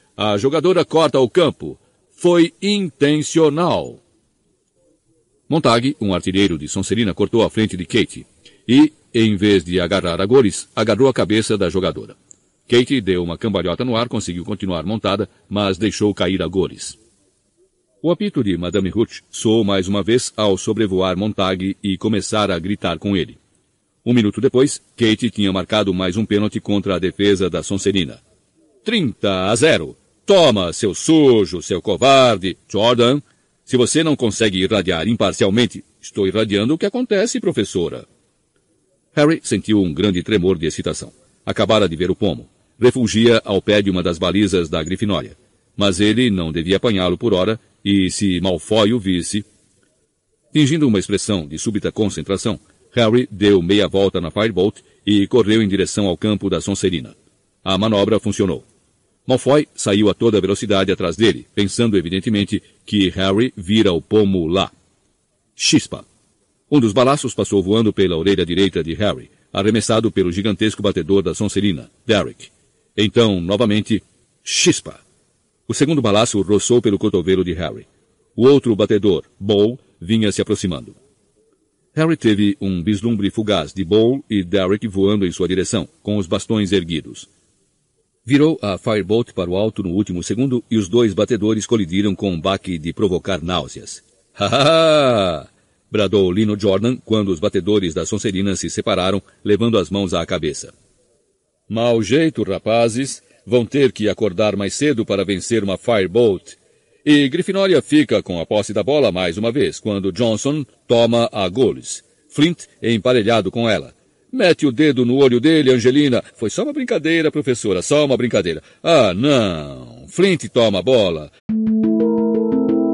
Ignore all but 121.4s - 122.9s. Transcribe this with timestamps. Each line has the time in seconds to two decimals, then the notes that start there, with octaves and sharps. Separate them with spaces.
121.49 A3
121.67 A3
121.84 E4
122.00 A#4
122.18 A3
122.35 A4
122.52 C4
122.69 E4